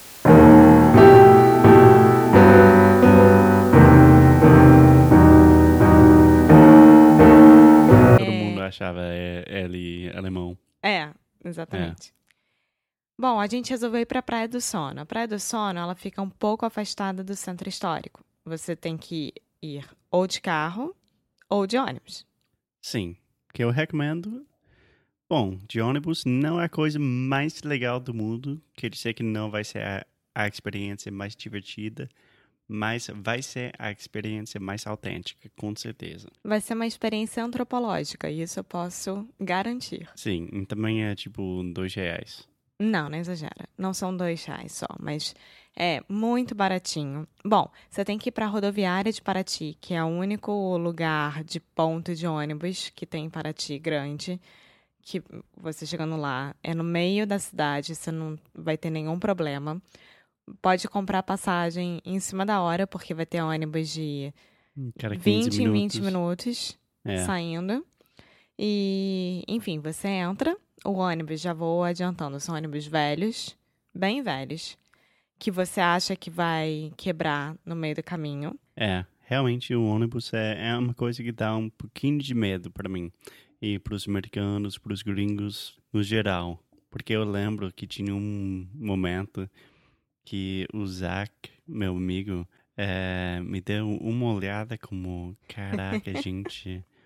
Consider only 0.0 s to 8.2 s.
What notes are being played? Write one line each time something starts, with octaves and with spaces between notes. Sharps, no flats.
E1 D#2 D#3
B2 A3 E4 G4
B2 A3 E4 G4
G2 F#3 B3
G2 F#3 B3
E2 C3 D#3 A3
E2 C3 D#3 A3
E2 B2 G3 D#4
E2 B2 G3 D#4
D#2 D#3 A3 D#4
D#2 D#3 A3 D#4
B1 B2 F#3 B3